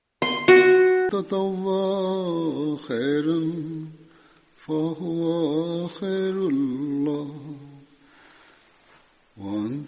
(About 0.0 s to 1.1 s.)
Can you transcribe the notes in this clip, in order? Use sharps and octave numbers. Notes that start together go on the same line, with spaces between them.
C6
F#4